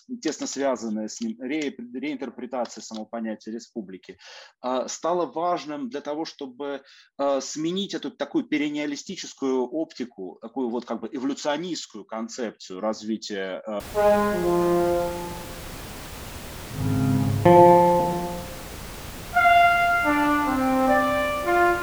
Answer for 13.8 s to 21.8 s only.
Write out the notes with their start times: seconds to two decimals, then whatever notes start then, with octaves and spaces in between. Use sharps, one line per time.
13.95 G#3
14.33 F3
16.72 G#1 C#3
17.45 F3
19.35 F5
20.05 D4
20.47 C4
20.88 D5
21.46 F4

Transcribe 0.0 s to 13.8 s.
тесно связанное с ним ре, реинтерпретация самого понятия республики стало важным для того, чтобы сменить эту такую перенеалистическую оптику, такую вот как бы эволюционистскую концепцию развития